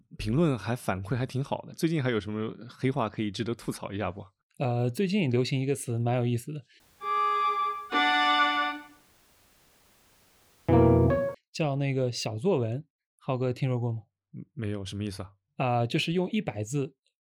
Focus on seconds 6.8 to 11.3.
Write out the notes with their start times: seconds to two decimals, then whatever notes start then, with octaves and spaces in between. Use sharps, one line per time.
7.03 G#4 D6
7.92 D4 D5 F#5
10.69 F2 B2 E3 A#3
11.10 C#5